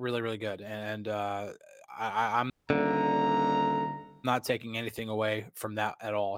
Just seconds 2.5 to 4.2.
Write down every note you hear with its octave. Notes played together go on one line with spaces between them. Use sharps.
D#1 D3 A#5